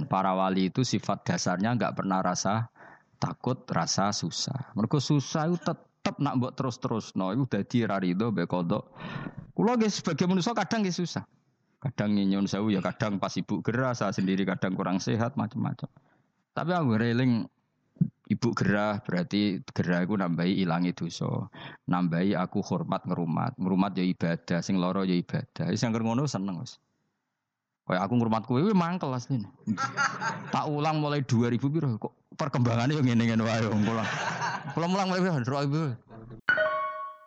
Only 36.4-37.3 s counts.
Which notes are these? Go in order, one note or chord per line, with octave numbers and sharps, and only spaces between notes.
F#6
D#5
C#6